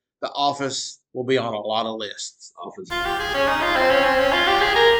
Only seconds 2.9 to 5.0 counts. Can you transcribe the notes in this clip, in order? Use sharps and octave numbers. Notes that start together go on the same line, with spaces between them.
F4
G4
G#4
C#4
D#4
F4
C4
C#4
C4
C#4
F4
G4
G#4
A#4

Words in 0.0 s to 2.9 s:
The Office will be on a lot of lists. Office.